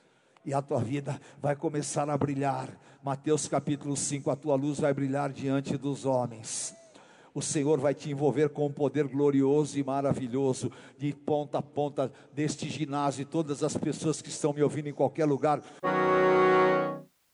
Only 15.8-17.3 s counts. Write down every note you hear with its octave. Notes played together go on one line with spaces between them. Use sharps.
D#3 F#3 B3 C#4 F#4 C#5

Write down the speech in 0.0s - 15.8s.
E a tua vida vai começar a brilhar. Mateus capítulo 5, a tua luz vai brilhar diante dos homens o Senhor vai te envolver com um poder glorioso e maravilhoso, de ponta a ponta deste ginásio, todas as pessoas que estão me ouvindo em qualquer lugar